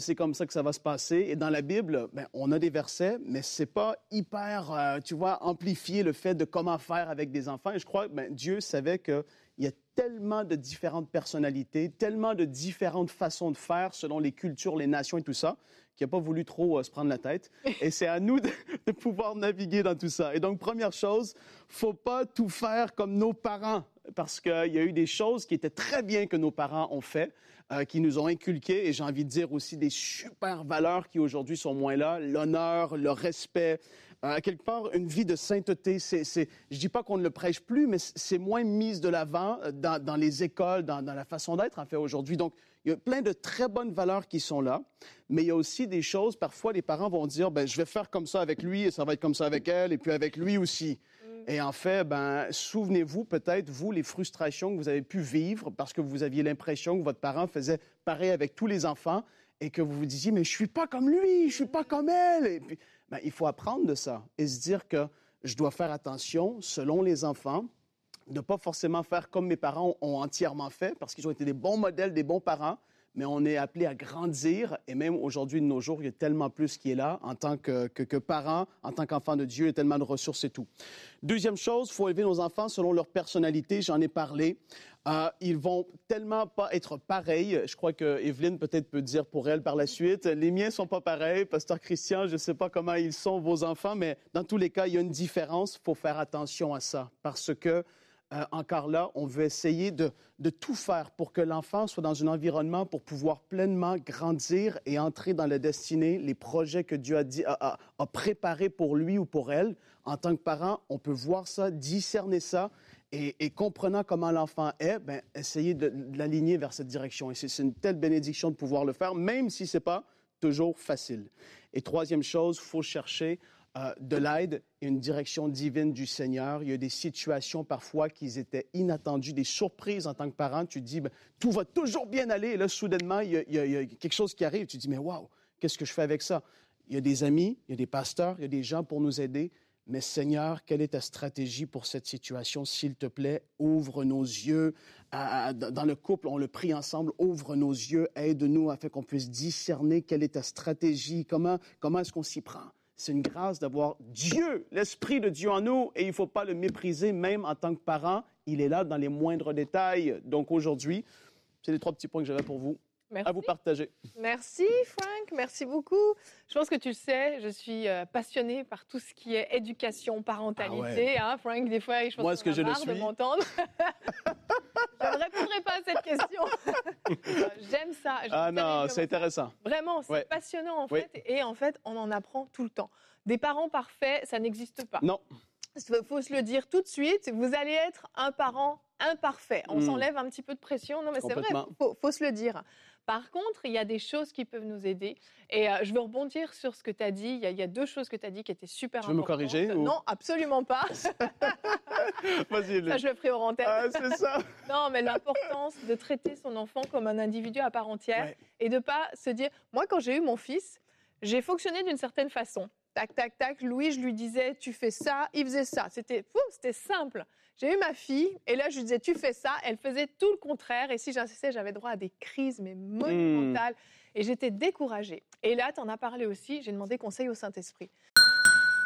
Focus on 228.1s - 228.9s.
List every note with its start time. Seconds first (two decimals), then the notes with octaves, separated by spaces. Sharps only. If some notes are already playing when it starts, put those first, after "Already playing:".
228.17 F#6
228.45 F#6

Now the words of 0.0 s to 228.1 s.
c'est comme ça que ça va se passer. Et dans la Bible, ben, on a des versets, mais c'est pas hyper, euh, tu vois, amplifié le fait de comment faire avec des enfants. Et je crois que ben, Dieu savait qu'il y a tellement de différentes personnalités, tellement de différentes façons de faire selon les cultures, les nations et tout ça, qu'il n'a pas voulu trop euh, se prendre la tête. Et c'est à nous de, pouvoir naviguer dans tout ça. Et donc, première chose, faut pas tout faire comme nos parents, parce qu'il y a eu des choses qui étaient très bien que nos parents ont fait, euh, qui nous ont inculqué, et j'ai envie de dire aussi des super valeurs qui aujourd'hui sont moins là, l'honneur, le respect, à quelque part une vie de sainteté. C'est, c'est, je dis pas qu'on ne le prêche plus, mais c'est moins mise de l'avant euh, dans, dans les écoles, dans, dans la façon d'être en fait aujourd'hui. Donc, il y a plein de très bonnes valeurs qui sont là, mais il y a aussi des choses, parfois les parents vont dire, ben, je vais faire comme ça avec lui, et ça va être comme ça avec elle, et puis avec lui aussi. Et en fait, ben, souvenez-vous peut-être, vous, les frustrations que vous avez pu vivre parce que vous aviez l'impression que votre parent faisait pareil avec tous les enfants et que vous vous disiez, mais je suis pas comme lui, je suis pas comme elle. Et puis, ben, il faut apprendre de ça et se dire que je dois faire attention selon les enfants de pas forcément faire comme mes parents ont entièrement fait, parce qu'ils ont été des bons modèles, des bons parents, mais on est appelé à grandir. Et même aujourd'hui, de nos jours, il y a tellement plus qui est là en tant que, que, que parent, en tant qu'enfant de Dieu, il y a tellement de ressources et tout. Deuxième chose, il faut élever nos enfants selon leur personnalité. J'en ai parlé. Euh, ils vont tellement pas être pareils. Je crois que Evelyne peut-être peut dire pour elle par la suite. Les miens sont pas pareils. Pasteur Christian, je ne sais pas comment ils sont vos enfants, mais dans tous les cas, il y a une différence. Il faut faire attention à ça parce que euh, encore là, on veut essayer de, de tout faire pour que l'enfant soit dans un environnement pour pouvoir pleinement grandir et entrer dans la destinée, les projets que Dieu a, a, préparés pour lui ou pour elle. En tant que parent, on peut voir ça, discerner ça et, et comprenant comment l'enfant est, ben, essayer de, de l'aligner vers cette direction. Et c'est une telle bénédiction de pouvoir le faire, même si ce n'est pas toujours facile. Et troisième chose, il faut chercher euh, de l'aide et une direction divine du Seigneur. Il y a des situations parfois qui étaient inattendues, des surprises en tant que parent. Tu dis, ben, tout va toujours bien aller. Et là, soudainement, il y, a, il, y a, il y, a, quelque chose qui arrive. Tu dis, mais waouh, qu'est-ce que je fais avec ça? Il y a des amis, il y a des pasteurs, il y a des gens pour nous aider. Mais Seigneur, quelle est ta stratégie pour cette situation? S'il te plaît, ouvre nos yeux. Dans le couple, on le prie ensemble, ouvre nos yeux, aide-nous afin qu'on puisse discerner quelle est ta stratégie, comment, comment est-ce qu'on s'y prend? C'est une grâce d'avoir Dieu, l'Esprit de Dieu en nous, et il ne faut pas le mépriser, même en tant que parent. Il est là dans les moindres détails. Donc aujourd'hui, c'est les trois petits points que j'avais pour vous. Merci. À vous partager. Merci Frank, merci beaucoup. Je pense que tu le sais, je suis euh, passionnée par tout ce qui est éducation, parentalité. Ah ouais. hein, Frank, des fois, je pense Moi, ce que je marre le suis. de m'entendre. je ne répondrai pas à cette question. J'aime ça. Ah non, c'est intéressant. Vraiment, c'est ouais. passionnant en fait. Oui. Et en fait, on en apprend tout le temps. Des parents parfaits, ça n'existe pas. Non. Il faut se le dire tout de suite. Vous allez être un parent imparfait. On mmh. s'enlève un petit peu de pression. Non, mais c'est vrai, il faut, faut, se le dire. Par contre, il y a des choses qui peuvent nous aider. Et euh, je veux rebondir sur ce que tu as dit. Il y, a, il y, a, deux choses que tu as dit qui étaient super tu veux importantes. me corriger ou... Non, absolument pas. Vas-y, Ça, je le ferai au antenne. Ah, c'est ça. non, mais l'importance de traiter son enfant comme un individu à part entière ouais. et de pas se dire. Moi, quand j'ai eu mon fils, j'ai fonctionné d'une certaine façon. Tac, tac, tac. Louis, je lui disais, tu fais ça, il faisait ça. C'était, c'était simple. J'ai eu ma fille, et là, je lui disais, tu fais ça. Elle faisait tout le contraire. Et si j'insistais, j'avais droit à des crises, mais monumentales. Mmh. Et j'étais découragée. Et là, tu en as parlé aussi. J'ai demandé conseil au Saint-Esprit.